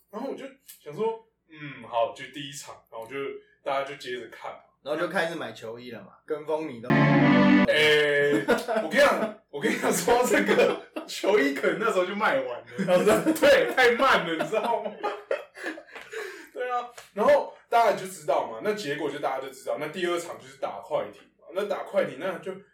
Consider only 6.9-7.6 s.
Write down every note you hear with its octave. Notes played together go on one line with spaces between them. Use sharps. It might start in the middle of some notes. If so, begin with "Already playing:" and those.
Already playing: D3 F3 A3 C#4 F4
G3 B3 D4